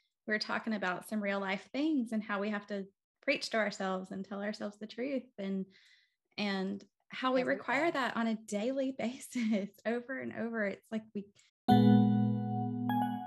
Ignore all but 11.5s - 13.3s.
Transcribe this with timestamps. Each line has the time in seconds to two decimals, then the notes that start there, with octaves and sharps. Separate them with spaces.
11.68 A#2 G#3 B3 F#5
12.89 G#5
13.02 F#5